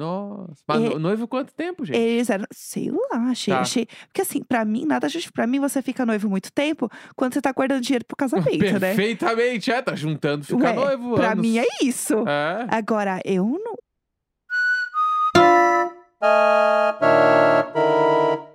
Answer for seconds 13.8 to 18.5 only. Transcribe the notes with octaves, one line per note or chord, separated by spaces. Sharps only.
F#6
D#6
F4 D5 B5 E6
A3 D#5 G#5 F6
A#2 D#3 D4 C#5 E5 F6
D3 D#3 E4 A#4 B5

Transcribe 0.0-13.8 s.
Nossa. Mas E- no- noivo quanto tempo, gente? Eles eram, sei lá, achei, Tá. achei. Porque assim, pra mim, nada justifica. Pra mim, você fica noivo muito tempo quando você tá guardando dinheiro pro casamento, né? Perfeitamente, é, tá juntando, fica Ué, noivo. Pra anos. mim é isso. É. Agora, eu não.